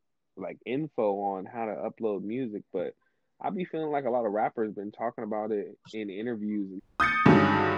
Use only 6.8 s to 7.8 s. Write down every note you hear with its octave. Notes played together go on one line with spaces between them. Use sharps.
D#6 G6 A6 C#7
G2 D3 D#3 F#3 G#3 C#4